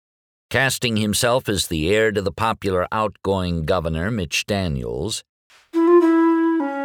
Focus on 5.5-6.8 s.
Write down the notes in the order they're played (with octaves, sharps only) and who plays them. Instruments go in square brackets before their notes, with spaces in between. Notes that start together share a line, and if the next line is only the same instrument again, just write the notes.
[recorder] E4
F4
E4
C#4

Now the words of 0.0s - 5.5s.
Casting himself as the heir to the popular outgoing governor Mitch Daniels,